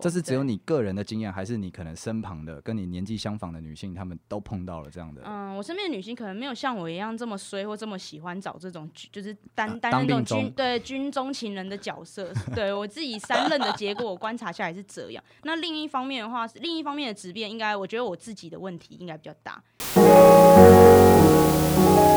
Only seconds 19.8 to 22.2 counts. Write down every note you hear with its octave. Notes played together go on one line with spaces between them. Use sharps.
A#1 G#2 G#3 F#4 A#4
G#4 C#5
G#4 C#5
F#1 F#2 F#3 A#3 F#4 A#4
F#4 A#4
G#4
D#2 D#3 F#3 A#3 F#4
F#2 D#3 F#3 F#4
G#4
D#5 G#5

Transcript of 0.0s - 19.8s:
这是只有你个人的经验，还是你可能身旁的跟你年纪相仿的女性，她们都碰到了这样的？嗯，我身边的女性可能没有像我一样这么衰，或这么喜欢找这种就是担担任这种军对军中情人的角色。对我自己三任的结果，我观察下来是这样。那另一方面的话，另一方面的质变，应该我觉得我自己的问题应该比较大。